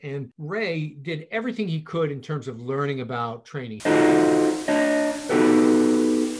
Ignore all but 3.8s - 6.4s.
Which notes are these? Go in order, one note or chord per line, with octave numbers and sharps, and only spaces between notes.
D#4 F4 F#4 A4 C5 D#5
D4 C#5 D#5
B3 D#4 F#4 G4 A4 B4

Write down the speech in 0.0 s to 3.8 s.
And Ray did everything he could in terms of learning about training.